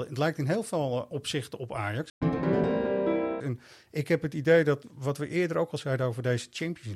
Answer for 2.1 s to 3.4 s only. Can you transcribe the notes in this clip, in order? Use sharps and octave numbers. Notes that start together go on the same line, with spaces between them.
D3 E3 C4
D#3 F3
E3 F#3 G3
A3 B3
G3 A#3 C4
G3
E4